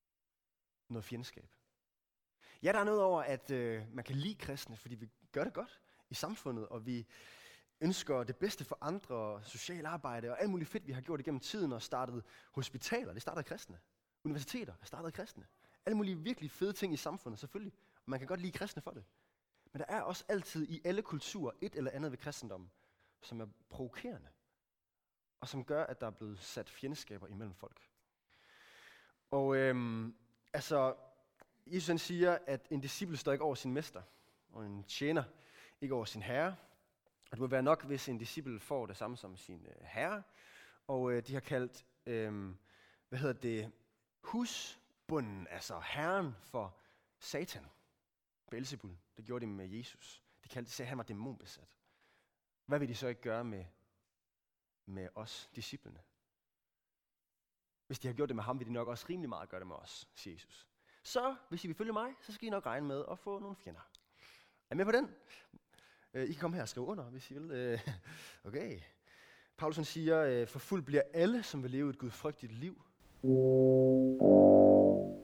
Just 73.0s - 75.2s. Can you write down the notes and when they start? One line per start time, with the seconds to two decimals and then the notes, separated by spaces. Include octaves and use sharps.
73.24 C3
74.20 G1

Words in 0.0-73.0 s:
noget fjendskab. Ja, der er noget over, at øh, man kan lide kristne, fordi vi gør det godt i samfundet, og vi ønsker det bedste for andre, og social arbejde, og alt muligt fedt, vi har gjort igennem tiden, og startet hospitaler, det startede kristne. Universiteter, det startede kristne. Alle mulige virkelig fede ting i samfundet, selvfølgelig. Og man kan godt lide kristne for det. Men der er også altid i alle kulturer et eller andet ved kristendommen, som er provokerende, og som gør, at der er blevet sat fjendskaber imellem folk. Og øhm, altså, Jesus han siger, at en disciple står ikke over sin mester, og en tjener ikke over sin herre. Og det må være nok, hvis en disciple får det samme som sin øh, herre. Og øh, de har kaldt, øh, hvad hedder det, husbunden, altså herren for Satan. Beelzebul. Det gjorde de med Jesus. De kaldte, sagde, at han var dæmonbesat. Hvad vil de så ikke gøre med, med os, disciplene? Hvis de har gjort det med ham, vil de nok også rimelig meget gøre det med os, siger Jesus. Så hvis I vil følge mig, så skal I nok regne med at få nogle fjender. Er I med på den? Øh, I kan komme her og skrive under, hvis I vil. Øh, okay. Paulus siger, øh, for fuld bliver alle, som vil leve et gudfrygtigt liv